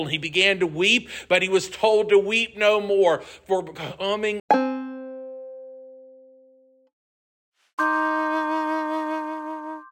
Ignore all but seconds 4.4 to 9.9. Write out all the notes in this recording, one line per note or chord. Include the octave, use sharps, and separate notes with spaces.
C4 G#5
D#4 C6 D6 G6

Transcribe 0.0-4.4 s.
And he began to weep, but he was told to weep no more, for coming